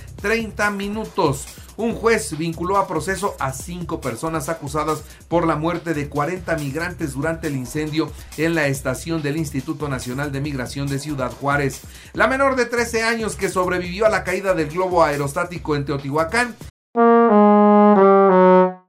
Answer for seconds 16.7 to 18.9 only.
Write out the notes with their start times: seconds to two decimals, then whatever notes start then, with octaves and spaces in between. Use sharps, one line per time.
16.97 A#3
17.29 G#3
17.96 G3
18.29 F#3